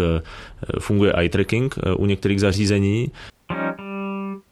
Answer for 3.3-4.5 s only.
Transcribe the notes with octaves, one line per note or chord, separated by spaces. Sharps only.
F3 G3 C#4 D#4
G3